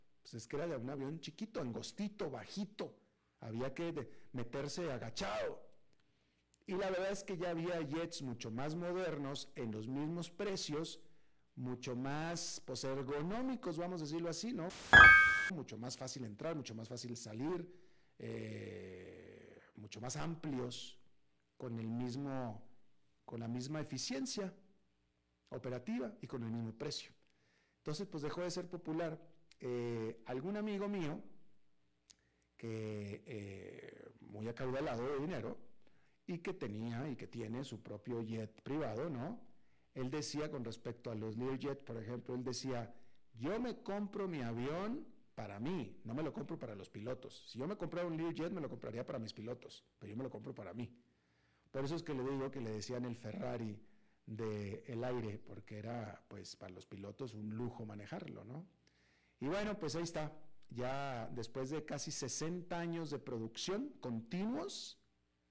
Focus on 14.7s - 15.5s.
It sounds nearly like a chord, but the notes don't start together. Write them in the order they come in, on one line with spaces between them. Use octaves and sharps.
G#6 G6 D#6 C#7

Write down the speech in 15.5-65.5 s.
Mucho más fácil entrar, mucho más fácil salir, eh, mucho más amplios, con el mismo, con la misma eficiencia operativa y con el mismo precio. Entonces, pues dejó de ser popular. Eh, algún amigo mío, que eh, muy acaudalado de dinero, y que tenía y que tiene su propio jet privado, ¿no? Él decía con respecto a los Learjet, por ejemplo, él decía, yo me compro mi avión para mí, no me lo compro para los pilotos. Si yo me comprara un Learjet, me lo compraría para mis pilotos, pero yo me lo compro para mí. Por eso es que le digo que le decían el Ferrari del aire, porque era pues para los pilotos un lujo manejarlo, ¿no? Y bueno, pues ahí está, ya después de casi 60 años de producción continuos,